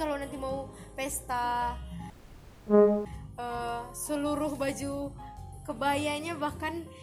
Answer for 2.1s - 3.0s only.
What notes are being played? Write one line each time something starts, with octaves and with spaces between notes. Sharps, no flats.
G#3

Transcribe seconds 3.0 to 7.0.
eh, seluruh baju kebayanya bahkan